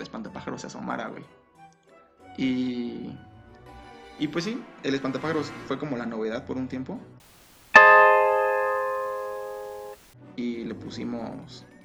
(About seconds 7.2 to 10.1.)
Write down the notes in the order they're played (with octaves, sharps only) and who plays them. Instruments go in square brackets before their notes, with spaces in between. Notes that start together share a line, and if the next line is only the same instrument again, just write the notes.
[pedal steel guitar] G#4 C5 D#5 A5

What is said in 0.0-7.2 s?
espantapájaros se asomara, güey. Y y pues sí, el espantapájaros fue como la novedad por un tiempo